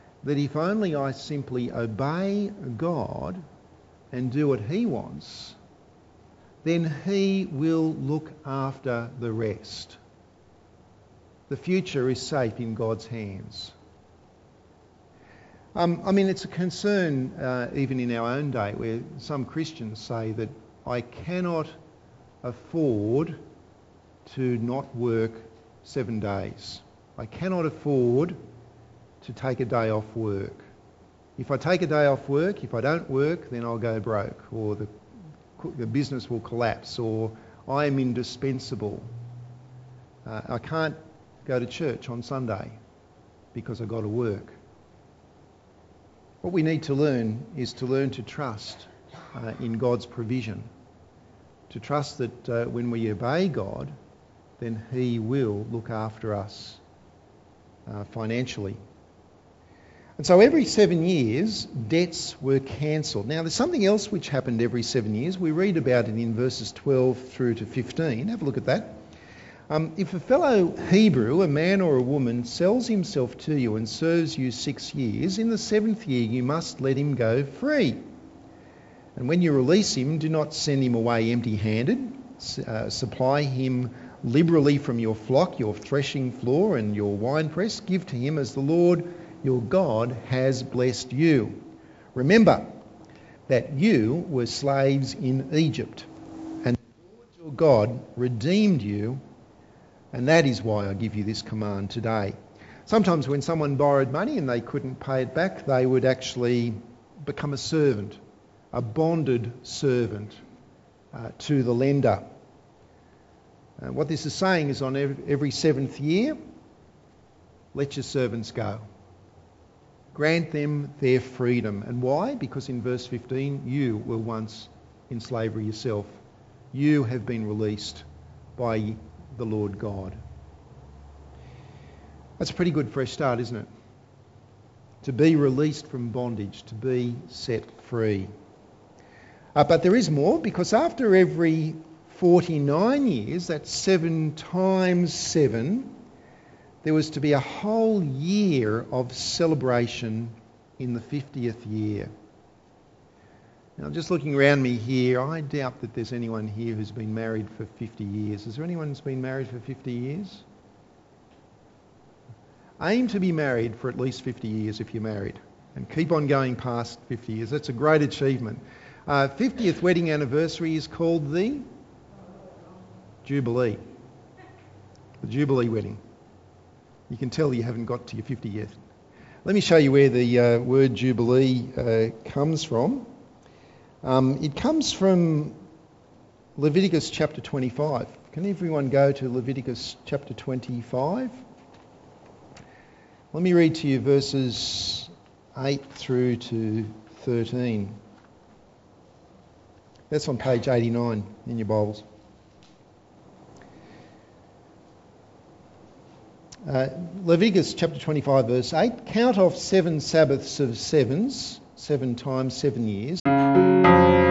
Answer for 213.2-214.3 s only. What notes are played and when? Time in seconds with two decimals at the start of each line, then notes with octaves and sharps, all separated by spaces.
213.25 C#3
213.55 F#3
213.84 F2